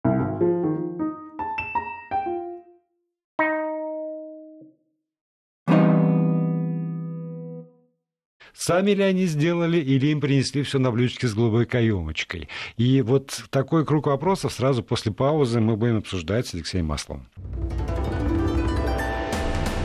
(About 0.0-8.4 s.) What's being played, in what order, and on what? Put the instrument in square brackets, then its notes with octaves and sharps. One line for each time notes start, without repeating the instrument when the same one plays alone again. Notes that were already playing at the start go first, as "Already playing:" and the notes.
[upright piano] C2
G#1
F3
D#3
F3
D#4
A5
E7
A#5
G5
F4
[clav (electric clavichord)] D#4
[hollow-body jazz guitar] E3 G3 B3 C4 D#4 D#5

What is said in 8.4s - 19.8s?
Сами ли они сделали или им принесли все на блюдечке с голубой каемочкой? И вот такой круг вопросов сразу после паузы мы будем обсуждать с Алексеем Масловым.